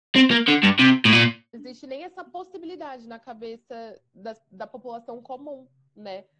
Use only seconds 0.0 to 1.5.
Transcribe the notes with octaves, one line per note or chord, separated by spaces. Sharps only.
C4
A#3
D3
G2
C3
A2
A#2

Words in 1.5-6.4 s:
existe nem essa possibilidade na cabeça da, da população comum, né?